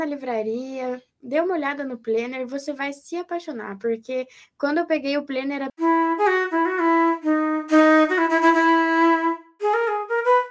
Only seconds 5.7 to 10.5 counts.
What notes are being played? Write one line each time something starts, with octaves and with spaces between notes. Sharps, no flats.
E4
G#4
F#4
E4
F#4
E4
D#4
D#4
F#4
E4
E4
E4
E4
G#4
A#4
G#4
A#4
B4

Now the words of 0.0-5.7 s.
na livraria, dê uma olhada no planner, você vai se apaixonar, porque quando eu peguei o planner a